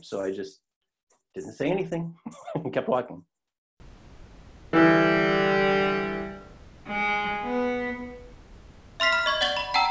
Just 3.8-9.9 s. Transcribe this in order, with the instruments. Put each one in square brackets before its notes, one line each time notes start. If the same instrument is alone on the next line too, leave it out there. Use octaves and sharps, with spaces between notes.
[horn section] D3 G3 [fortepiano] E3
[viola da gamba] G#3
B3
[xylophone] E5 C6 F6 B6 C7
B5 F6
D#5 C#6 G#6
D5 F#5 C#6 A6 F#7 G7
B5
F#5 G5 A5 A#5 E6